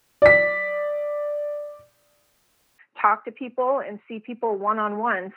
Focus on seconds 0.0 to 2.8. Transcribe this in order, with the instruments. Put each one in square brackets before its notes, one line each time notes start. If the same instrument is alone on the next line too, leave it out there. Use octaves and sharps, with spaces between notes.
[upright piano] D5 B6